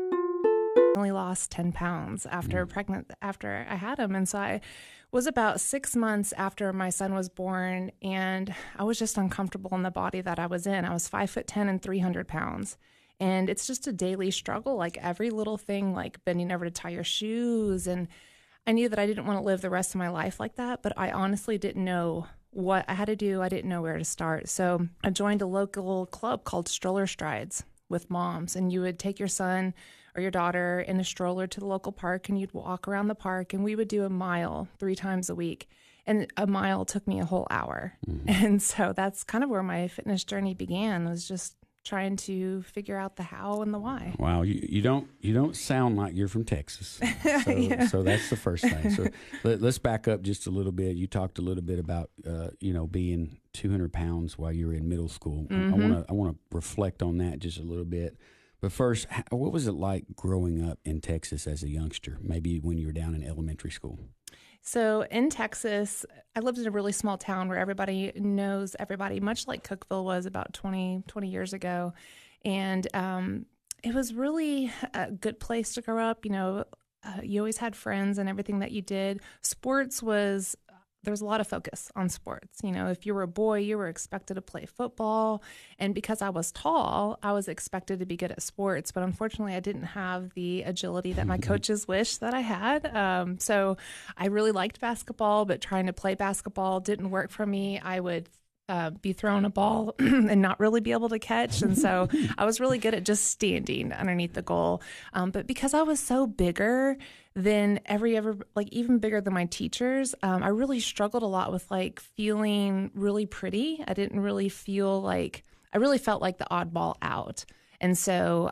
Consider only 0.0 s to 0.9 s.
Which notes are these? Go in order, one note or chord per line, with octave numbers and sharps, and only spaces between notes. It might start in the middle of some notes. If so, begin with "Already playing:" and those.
Already playing: F#4
F4
A4
F4 B4